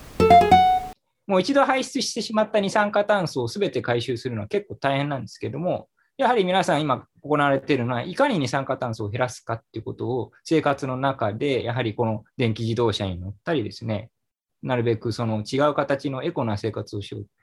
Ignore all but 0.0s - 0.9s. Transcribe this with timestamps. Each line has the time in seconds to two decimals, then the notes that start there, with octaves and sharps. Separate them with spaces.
0.20 A4
0.30 F5
0.41 G#4
0.51 F#5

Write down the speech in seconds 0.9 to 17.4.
もう一度排出してしまった二酸化炭素をすべて回収するのは結構大変なんですけども、やはり皆さん今行われているのは、いかに二酸化炭素を減らすかっていうことを生活の中で、やはりこの電気自動車に乗ったりですね、なるべくその違う形のエコな生活をしよう。